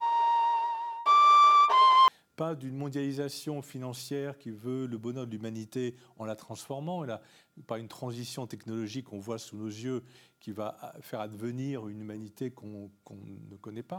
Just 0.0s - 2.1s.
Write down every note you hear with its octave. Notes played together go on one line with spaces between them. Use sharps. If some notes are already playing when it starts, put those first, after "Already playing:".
Already playing: A#5
D6
C6